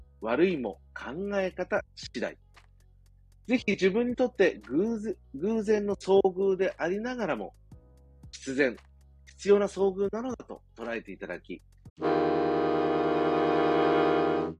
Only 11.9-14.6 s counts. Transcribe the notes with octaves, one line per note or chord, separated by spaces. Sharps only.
E2 D#3 F4 G4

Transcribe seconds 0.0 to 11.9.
悪いも考え方次第。ぜひ自分にとって偶然偶然の遭遇でありながらも、必然、必要な遭遇なのだと捉えていただき、